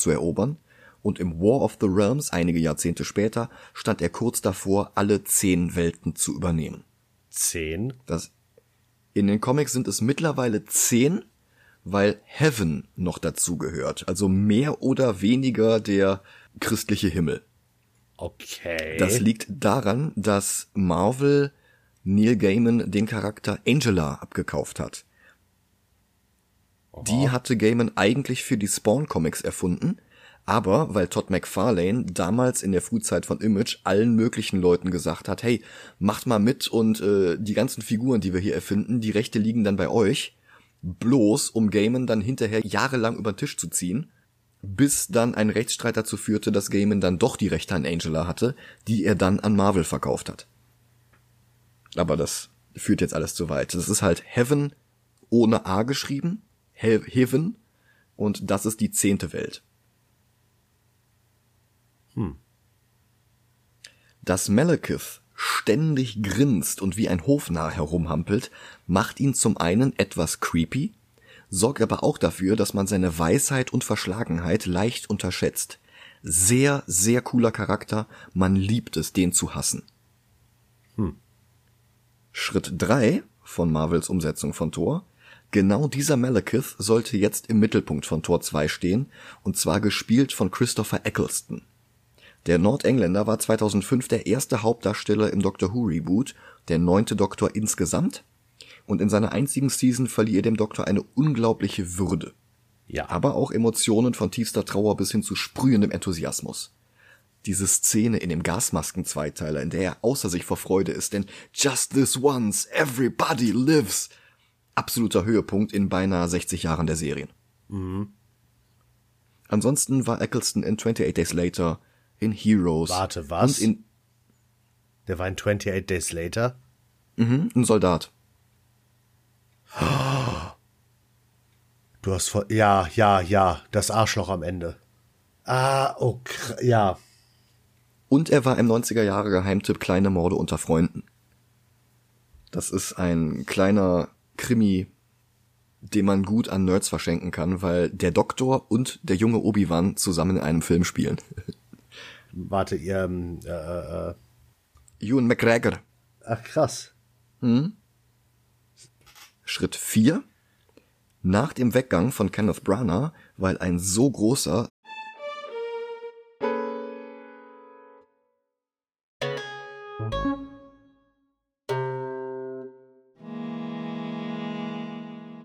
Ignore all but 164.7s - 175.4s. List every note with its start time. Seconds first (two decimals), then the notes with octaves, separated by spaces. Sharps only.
164.87 A5
165.21 D5
165.52 A#4
166.41 A#3 C#4 G#4 A4 B4
169.22 C#3 B3
169.37 G#4
169.99 A2
170.12 G#1 C#5
170.25 C#4
171.69 C3
173.20 E3 G#3 A#3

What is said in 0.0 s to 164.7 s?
zu erobern, und im War of the Realms einige Jahrzehnte später stand er kurz davor, alle zehn Welten zu übernehmen. 10. Das in den Comics sind es mittlerweile zehn, weil Heaven noch dazu gehört. Also mehr oder weniger der christliche Himmel. Okay. Das liegt daran, dass Marvel Neil Gaiman den Charakter Angela abgekauft hat. Die hatte Gaiman eigentlich für die Spawn Comics erfunden, aber weil Todd McFarlane damals in der Frühzeit von Image allen möglichen Leuten gesagt hat, hey, macht mal mit und äh, die ganzen Figuren, die wir hier erfinden, die Rechte liegen dann bei euch, bloß um Gaiman dann hinterher jahrelang über den Tisch zu ziehen, bis dann ein Rechtsstreit dazu führte, dass Gaiman dann doch die Rechte an Angela hatte, die er dann an Marvel verkauft hat. Aber das führt jetzt alles zu weit. Das ist halt Heaven ohne A geschrieben. He Heaven. Und das ist die zehnte Welt. Hm. Dass Malekith ständig grinst und wie ein Hofnarr herumhampelt, macht ihn zum einen etwas creepy, sorgt aber auch dafür, dass man seine Weisheit und Verschlagenheit leicht unterschätzt. Sehr, sehr cooler Charakter, man liebt es, den zu hassen. Hm. Schritt drei von Marvels Umsetzung von Thor. Genau dieser Malekith sollte jetzt im Mittelpunkt von Tor 2 stehen, und zwar gespielt von Christopher Eccleston. Der Nordengländer war 2005 der erste Hauptdarsteller im Doctor Who Reboot, der neunte Doktor insgesamt, und in seiner einzigen Season verlieh er dem Doktor eine unglaubliche Würde. Ja. Aber auch Emotionen von tiefster Trauer bis hin zu sprühendem Enthusiasmus. Diese Szene in dem Gasmasken-Zweiteiler, in der er außer sich vor Freude ist, denn Just this once, everybody lives. Absoluter Höhepunkt in beinahe 60 Jahren der Serien. Mhm. Ansonsten war Eccleston in 28 Days Later, in Heroes. Warte, was? Und in Der war in 28 Days Later? Mhm, ein Soldat. Du hast vor, ja, ja, ja, das Arschloch am Ende. Ah, oh, ja. Und er war im 90er Jahre Geheimtipp Kleine Morde unter Freunden. Das ist ein kleiner Krimi, den man gut an Nerds verschenken kann, weil der Doktor und der junge Obi-Wan zusammen in einem Film spielen. Warte, ihr, ähm, äh, äh, äh. Ewan McGregor. Ach, krass. Hm? Schritt 4. Nach dem Weggang von Kenneth Branagh, weil ein so großer,